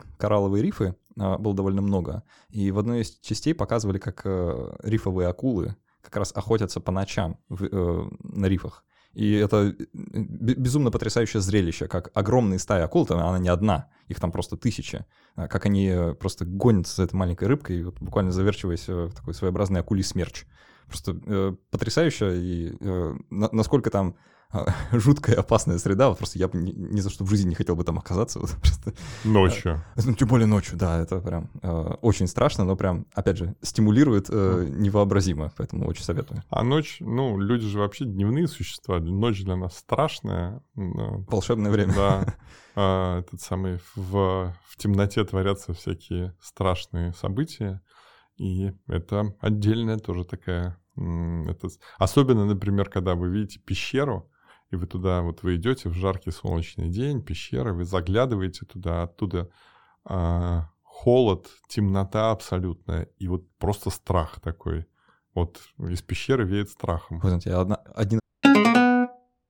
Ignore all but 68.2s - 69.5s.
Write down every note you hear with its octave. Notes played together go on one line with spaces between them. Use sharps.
C#4
G#3
A#3
B3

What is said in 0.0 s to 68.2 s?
коралловые рифы э, было довольно много. И в одной из частей показывали, как э, рифовые акулы как раз охотятся по ночам в, э, на рифах. И это э, безумно потрясающее зрелище, как огромные стаи акул, там она не одна, их там просто тысячи, а как они э, просто гонятся за этой маленькой рыбкой, вот буквально заверчиваясь э, в такой своеобразный акулий смерч. Просто э, потрясающе, и э, насколько там жуткая опасная среда, вот просто я бы ни, ни за что в жизни не хотел бы там оказаться. Вот просто, ночью. Э, ну, тем более ночью, да, это прям э, очень страшно, но прям, опять же, стимулирует э, невообразимо, поэтому очень советую. А ночь, ну, люди же вообще дневные существа, ночь для нас страшная. Волшебное время. Да. А, этот самый, в, в темноте творятся всякие страшные события, и это отдельная тоже такая это... Особенно, например, когда вы видите пещеру, вы туда, вот вы идете в жаркий солнечный день, пещера, вы заглядываете туда, оттуда а, холод, темнота абсолютная, и вот просто страх такой. Вот из пещеры веет страхом. Вы знаете, я одна, один